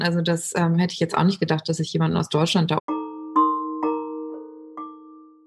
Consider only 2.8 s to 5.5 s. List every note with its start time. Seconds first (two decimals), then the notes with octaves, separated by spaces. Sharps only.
2.88 D#4 A4 C5 A#5 D6
3.36 D#4 A#4 C6 D#6
3.83 D#4 A#4 A#5 D6
4.30 D#4 A4 C5
4.77 D#4 D6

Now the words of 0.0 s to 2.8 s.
Also das ähm, hätte ich jetzt auch nicht gedacht, dass ich jemanden aus Deutschland da